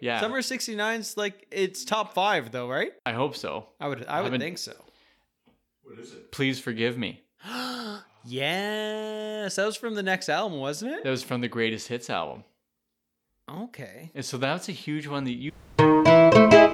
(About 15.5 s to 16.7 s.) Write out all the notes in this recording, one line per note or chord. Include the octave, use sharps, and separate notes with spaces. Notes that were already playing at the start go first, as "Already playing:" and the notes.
D#3
E3 E4
A3 C5
E4 G#4 D#5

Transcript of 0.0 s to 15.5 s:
Yeah. Summer 69's like, it's top five, though, right? I hope so. I would, I would haven't- think so. What is it? Please forgive me. Yes. That was from the next album, wasn't it? That was from the Greatest Hits album. Okay. And so that's a huge one. The